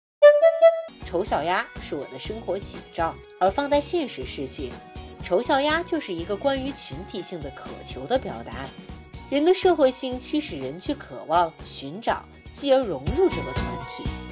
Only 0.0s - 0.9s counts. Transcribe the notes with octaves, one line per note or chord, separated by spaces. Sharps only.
D5
E5
E5